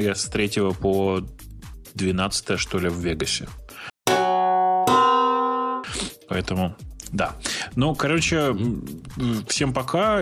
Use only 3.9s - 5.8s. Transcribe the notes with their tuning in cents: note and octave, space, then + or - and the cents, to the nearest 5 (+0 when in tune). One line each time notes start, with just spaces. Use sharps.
F#3 +0 G#5 -25
C4 -25 G4 +30 A#4 +40